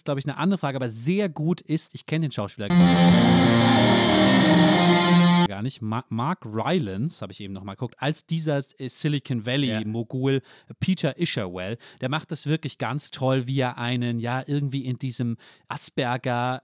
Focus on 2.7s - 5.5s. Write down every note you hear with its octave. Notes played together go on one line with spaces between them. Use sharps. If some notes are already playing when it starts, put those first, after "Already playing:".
Already playing: F3
F2 C4
C4
A#2 A#3
C4
A#2
C4
G3 D#4
F4
G3 D#4
C4
F3 D#4
D#4
F3 F4
F4
F3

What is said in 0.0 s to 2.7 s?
glaube ich, eine andere Frage, aber sehr gut ist, ich kenne den Schauspieler